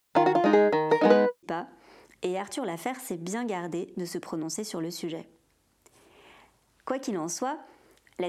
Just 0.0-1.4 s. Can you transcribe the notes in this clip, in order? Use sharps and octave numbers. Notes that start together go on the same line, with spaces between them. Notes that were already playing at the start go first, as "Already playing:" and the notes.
D#3 F4
F#4
F4
G#3 D#4
G#4
D#3
A#4
G#3 B3 D#4
B4